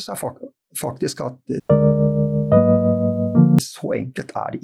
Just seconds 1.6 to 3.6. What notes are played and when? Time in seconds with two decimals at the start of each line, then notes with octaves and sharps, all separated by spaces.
1.69 D2 D3 G#3 A#4 D5
2.52 G#2 F#3 A#3 B4 D#5
3.35 D3 F3 A#3